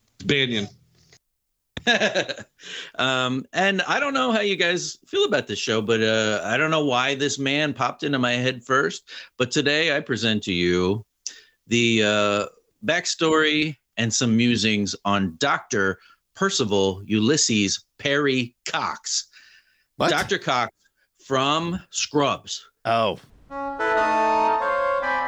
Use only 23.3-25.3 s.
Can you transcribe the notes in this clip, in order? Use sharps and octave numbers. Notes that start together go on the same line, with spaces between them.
C#4
E4 A4 B4
A3 D#4 A5 A#5 D#6 F6
C5 C#5 F5
C4 D5 G5 G#5 B5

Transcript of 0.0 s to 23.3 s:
Banyan. um, and I don't know how you guys feel about this show, but uh, I don't know why this man popped into my head first. But today I present to you the uh, backstory and some musings on Dr. Percival Ulysses Perry Cox. What? Dr. Cox from Scrubs. Oh,